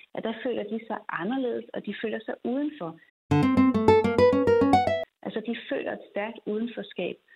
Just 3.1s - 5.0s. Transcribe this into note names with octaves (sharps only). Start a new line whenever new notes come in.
D3
C4
C4
A3
A4
A#3
B4
C#4
A#4
C#4
F#5
E5